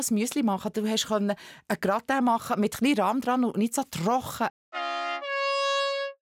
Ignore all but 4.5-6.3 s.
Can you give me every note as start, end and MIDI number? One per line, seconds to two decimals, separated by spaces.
4.73 5.16 61
4.73 5.16 65
4.73 5.16 75
4.73 5.16 77
5.23 6.07 73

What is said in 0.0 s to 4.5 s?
ein Müsli machen, du hast können ein Gratin machen mit ein Rahmen dran und nicht so trocken.